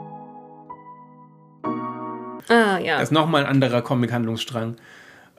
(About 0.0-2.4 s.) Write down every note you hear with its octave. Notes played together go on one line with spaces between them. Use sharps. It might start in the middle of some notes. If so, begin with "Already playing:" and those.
Already playing: D#3 G#3 B3 G#5
B5
B2 A#3 D#4 C#6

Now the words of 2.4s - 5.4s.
Ah, ja. Das ist nochmal ein anderer Comic-Handlungsstrang.